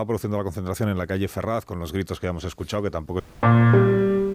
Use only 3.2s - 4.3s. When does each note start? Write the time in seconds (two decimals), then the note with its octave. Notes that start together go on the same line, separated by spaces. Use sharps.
3.43 A#2
3.73 G3